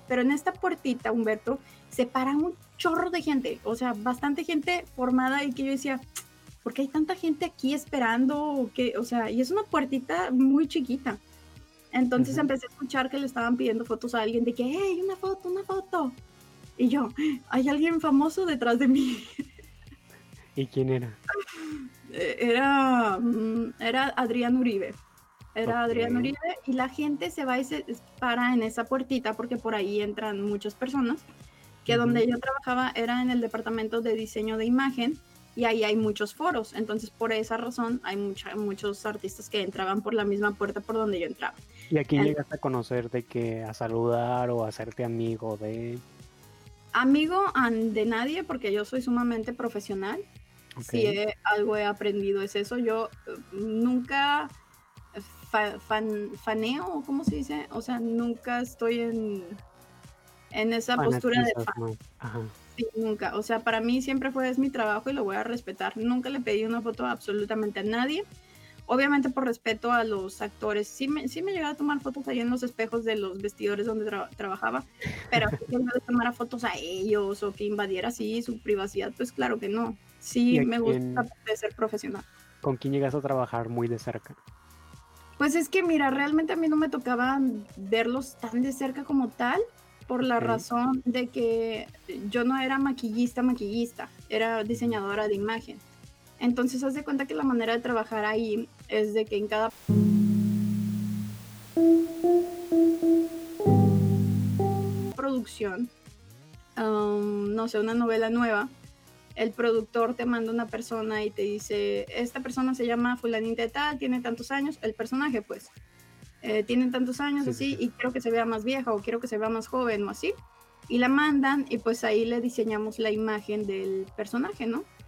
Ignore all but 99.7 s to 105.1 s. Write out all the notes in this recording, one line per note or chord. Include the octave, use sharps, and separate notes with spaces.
A2 F3 G#3
E4
F4
E4
E4
G#4
G#2 D#3 G3 B3 G4
G4